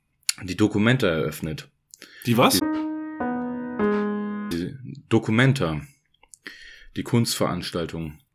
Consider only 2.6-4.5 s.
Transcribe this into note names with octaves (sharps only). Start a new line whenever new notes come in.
D#4
B3
G#3